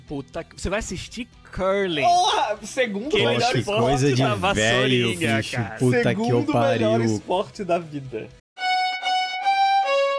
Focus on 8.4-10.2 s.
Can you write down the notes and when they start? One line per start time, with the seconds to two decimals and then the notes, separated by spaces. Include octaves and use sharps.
8.60 F#5
9.02 F#5
9.42 G5
9.86 C#5